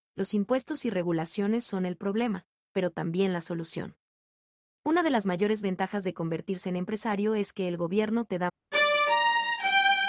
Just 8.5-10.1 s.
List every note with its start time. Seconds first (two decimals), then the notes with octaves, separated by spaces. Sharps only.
8.73 D5
9.09 A#5
9.63 G5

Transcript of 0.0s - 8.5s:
los impuestos y regulaciones son el problema, pero también la solución. Una de las mayores ventajas de convertirse en empresario es que el gobierno te da